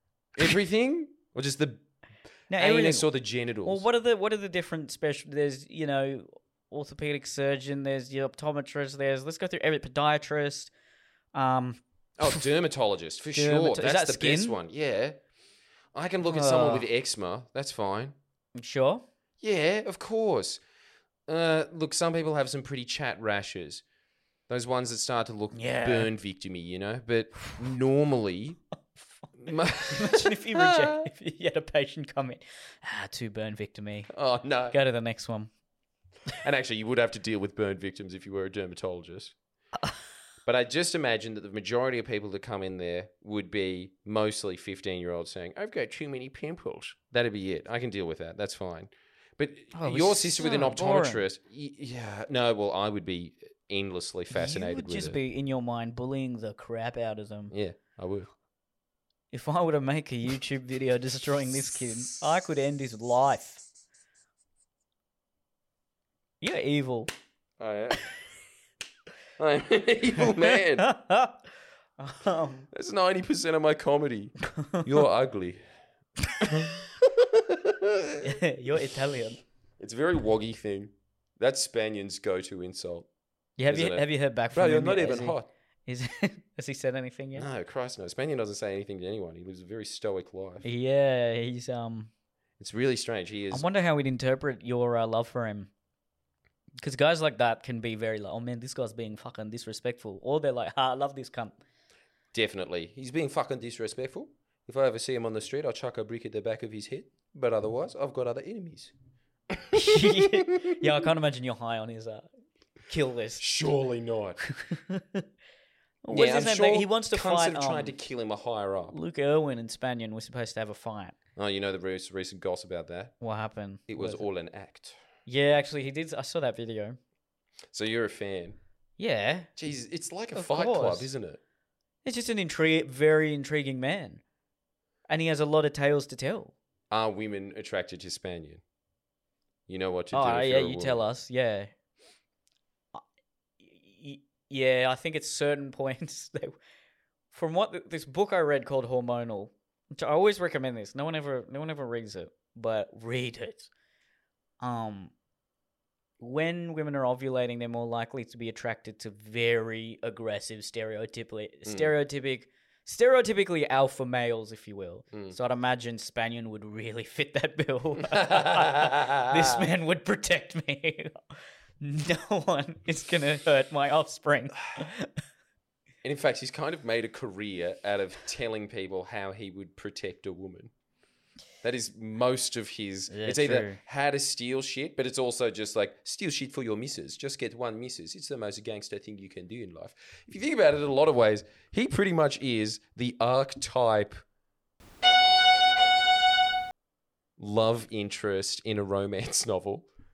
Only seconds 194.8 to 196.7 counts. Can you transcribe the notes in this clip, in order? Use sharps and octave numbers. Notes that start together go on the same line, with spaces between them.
F#5
F#5